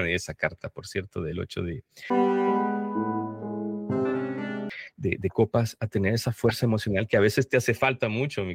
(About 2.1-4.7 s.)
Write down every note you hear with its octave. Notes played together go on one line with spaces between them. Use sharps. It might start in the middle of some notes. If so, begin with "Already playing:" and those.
Already playing: G3 B3
G#3
A2
G#3
C3 C4
D4
C#4
G#3 D4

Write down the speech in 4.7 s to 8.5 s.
de, copas, a tener esa fuerza emocional que a veces te hace falta mucho, mi